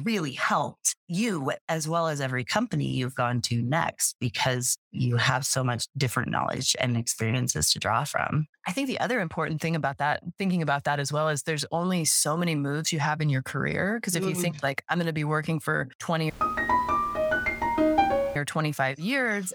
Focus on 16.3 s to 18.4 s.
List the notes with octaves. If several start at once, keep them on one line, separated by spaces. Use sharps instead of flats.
D#6
A#6
B5
D6
D#5
F#6
C7
A#5
D#4
G5
C#5